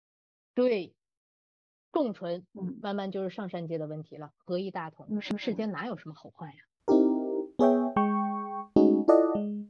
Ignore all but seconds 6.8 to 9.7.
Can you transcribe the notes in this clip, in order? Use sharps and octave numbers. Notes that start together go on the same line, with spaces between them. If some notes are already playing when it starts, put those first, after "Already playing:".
C4 D#4 E4 G4 A#4
B3 G#4 C#5 E5 G5
G#3 G5 C#6
G#3 A3 C#4 D#4 F#4 G#4
E4 F4 A4 D5 D#5 F#5
G#3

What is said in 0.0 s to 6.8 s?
对，共存，嗯，慢慢就是上山界的问题了，合一大同，世间哪有什么好坏呀？